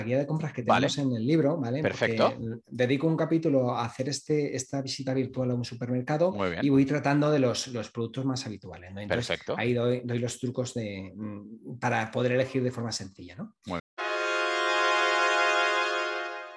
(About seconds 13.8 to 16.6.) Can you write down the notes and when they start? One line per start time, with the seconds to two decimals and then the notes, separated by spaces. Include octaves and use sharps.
13.99 F4 F#4 G#4 C5 D#5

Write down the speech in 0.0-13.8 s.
guía de compras que tenemos en el libro, ¿vale? Perfecto. dedico un capítulo a hacer este, esta visita virtual a un supermercado y voy tratando de los, productos más habituales. Perfecto. Ahí doy, los trucos de, mm, para poder elegir de forma sencilla, ¿no? Muy